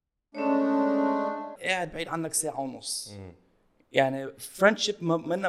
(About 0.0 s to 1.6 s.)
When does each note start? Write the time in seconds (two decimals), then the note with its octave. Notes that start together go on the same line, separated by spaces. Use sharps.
0.35 G#3 A3 C#4 D4 C#5